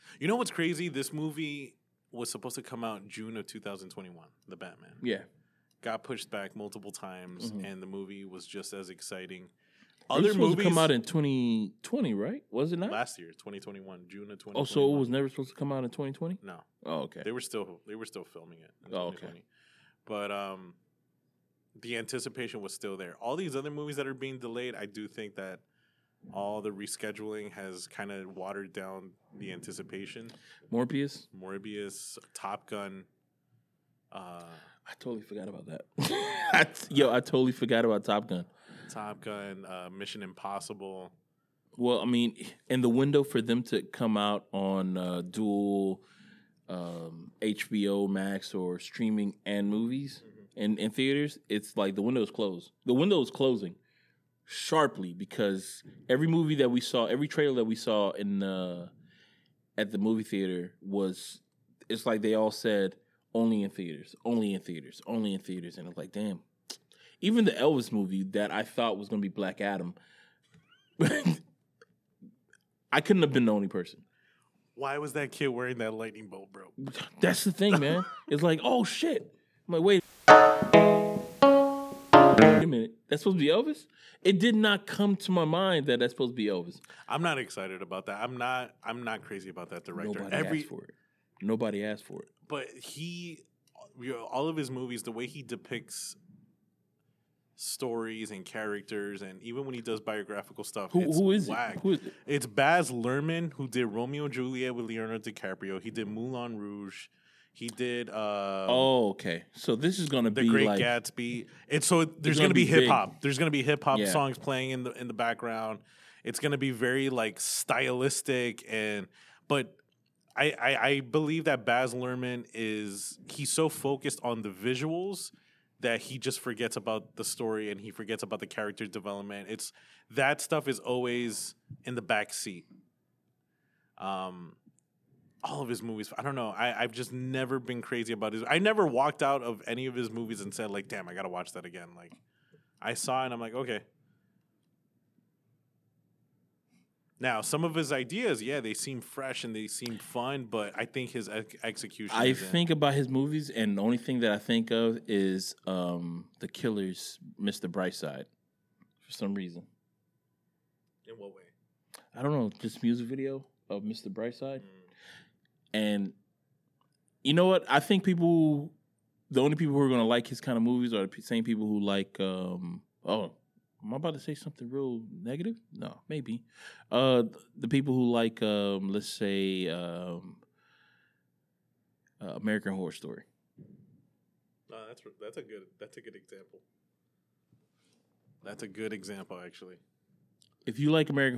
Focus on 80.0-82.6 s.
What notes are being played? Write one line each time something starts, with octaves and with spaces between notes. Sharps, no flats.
D#4 A4 C#5 D#5 F#5
E3 G#3
C#4
C#3 D4 D#4 F4
A2 D#3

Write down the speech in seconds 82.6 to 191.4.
a minute. That's supposed to be Elvis? It did not come to my mind that that's supposed to be Elvis. I'm not excited about that. I'm not. I'm not crazy about that director. Nobody Every asked for it. Nobody asked for it. but he you know, all of his movies the way he depicts stories and characters and even when he does biographical stuff Who, it's who is whack. it? Who is it? it's baz luhrmann who did romeo and juliet with leonardo dicaprio he did moulin rouge he did uh Oh, okay. So this is gonna be the be Great like Gatsby. It's so there's gonna gonna be be hip hop. There's gonna be hip hop Yeah. songs playing in the in the background. It's gonna be very like stylistic and but I, I I believe that Baz Luhrmann is he's so focused on the visuals that he just forgets about the story and he forgets about the character development. It's that stuff is always in the back seat. Um all of his movies. I don't know. I, I've just never been crazy about his. I never walked out of any of his movies and said like, "Damn, I gotta watch that again." Like, I saw it and I'm like, okay. Now, some of his ideas, yeah, they seem fresh and they seem fun, but I think his ex- execution. I isn't. think about his movies, and the only thing that I think of is um, the Killer's Mr. Brightside for some reason. In what way? I don't know, just music video of Mr. Brightside. And you know what? I think people, the only people who are going to like his kind of movies are the same people who like, um, oh, Am I about to say something real negative? No, maybe. Uh, the people who like, um, let's say, um, uh, American Horror Story. No, that's that's a good that's a good example. That's a good example, actually. If you like American